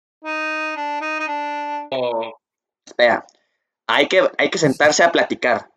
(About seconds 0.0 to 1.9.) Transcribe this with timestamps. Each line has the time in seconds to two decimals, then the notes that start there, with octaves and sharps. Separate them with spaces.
0.24 D#4
0.76 D4
1.01 D#4
1.20 D#4
1.28 D4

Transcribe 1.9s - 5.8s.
No. espera, hay que, hay que sentarse a platicar,